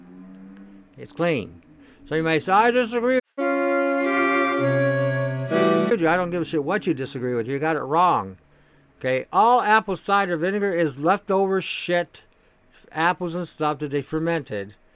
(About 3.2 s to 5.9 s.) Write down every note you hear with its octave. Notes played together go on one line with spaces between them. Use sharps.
C#4 F4
G4
C3 C#5
E3 G3 A3 F#4 G4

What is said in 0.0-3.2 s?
It's clean. So you may say, I disagree